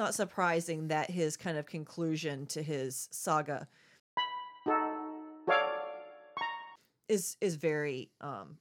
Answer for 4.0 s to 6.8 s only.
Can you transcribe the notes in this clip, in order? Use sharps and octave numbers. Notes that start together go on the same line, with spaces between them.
B5
D#4 F#4 A4
F#4 A4 C#5 D5 F5 D6
A#5 C#6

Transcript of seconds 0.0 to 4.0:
not surprising that his kind of conclusion to his saga